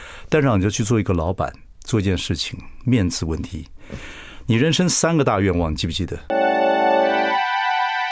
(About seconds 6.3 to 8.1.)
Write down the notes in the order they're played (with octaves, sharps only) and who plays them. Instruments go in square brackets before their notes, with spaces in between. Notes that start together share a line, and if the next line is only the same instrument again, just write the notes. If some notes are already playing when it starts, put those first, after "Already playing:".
Already playing: [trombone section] A2 G3 C#4 G4 [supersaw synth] F#5 A5
[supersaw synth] G5 B5